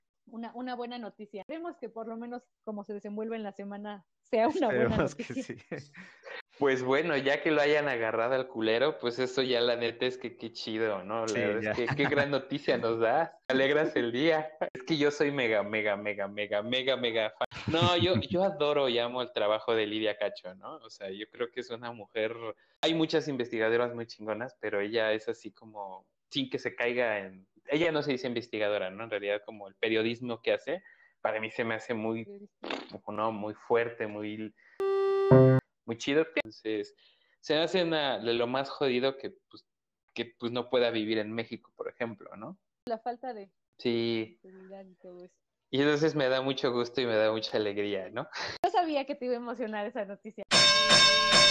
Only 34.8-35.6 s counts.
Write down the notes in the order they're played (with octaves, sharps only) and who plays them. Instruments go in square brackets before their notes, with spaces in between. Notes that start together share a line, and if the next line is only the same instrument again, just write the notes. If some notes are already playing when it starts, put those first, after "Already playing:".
Already playing: [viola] G4
[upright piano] C3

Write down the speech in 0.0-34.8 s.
Una, una buena noticia. Vemos que por lo menos como se desenvuelve en la semana sea una buena noticia. Pues bueno, ya que lo hayan agarrado al culero, pues eso ya la neta es que qué chido, ¿no? La que qué gran noticia nos da. Alegras el día. Es que yo soy mega, mega, mega, mega, mega, mega fan. No, yo, yo adoro y amo el trabajo de Lidia Cacho, ¿no? O sea, yo creo que es una mujer. Hay muchas investigadoras muy chingonas, pero ella es así como sin que se caiga en ella no se dice investigadora, ¿no? En realidad como el periodismo que hace, para mí se me hace muy, no, muy fuerte, muy,